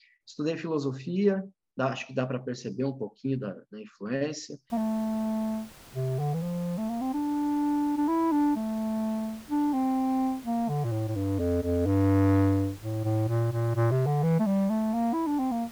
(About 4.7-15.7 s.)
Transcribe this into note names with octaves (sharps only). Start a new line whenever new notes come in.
A#3
A3
C3
D3
E3
F3
A3
A#3
C4
D4
D4
E4
D4
A3
D4
C4
A#3
D3
A#2
A2
A2
G2
F2
F2
G2
A2
A2
A#2
A#2
A#2
C3
D3
E3
A3
G3
A3
A#3
E4
D4
C4
A#3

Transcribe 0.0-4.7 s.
estudei filosofia, dá, acho que dá para perceber um pouquinho da, da influência.